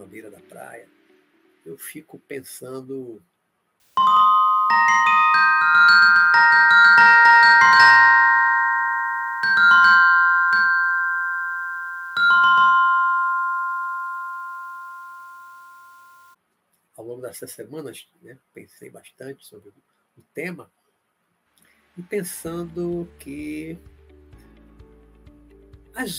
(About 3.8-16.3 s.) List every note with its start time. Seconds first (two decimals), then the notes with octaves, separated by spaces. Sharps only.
3.97 C6
4.07 D#6
4.17 C6
4.70 A#5 A#6
4.88 C6 C7
5.06 D#6 D#7
5.34 G6
5.61 F6
5.75 F6
5.88 G6
6.02 G6
6.16 G6
6.34 A#5 A#6
6.52 G6
6.71 F6
6.84 G6
6.98 A#5 A#6
7.25 A#5 A#6
7.43 G6
7.61 C6 C7
7.73 G6
7.80 A#5 A#6
9.43 G6
9.57 F6
9.71 C6
9.84 G6
10.53 G6
12.17 F6
12.30 C6
12.44 C6
12.58 C6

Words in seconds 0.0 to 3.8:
beira da praia. Eu fico pensando